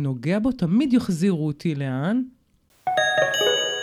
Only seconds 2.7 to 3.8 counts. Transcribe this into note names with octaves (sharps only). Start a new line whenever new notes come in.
F#5
D#5 G#6
D#5
C#5
F#7
G#4
B4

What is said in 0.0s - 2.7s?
נוגע בו, תמיד יחזירו אותי לאן?